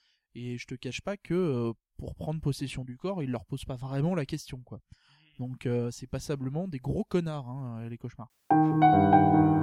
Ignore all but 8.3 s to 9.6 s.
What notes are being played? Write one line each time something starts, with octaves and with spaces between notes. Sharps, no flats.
D#3 G5
D#3
F#5
G2
D#3 G5
D#3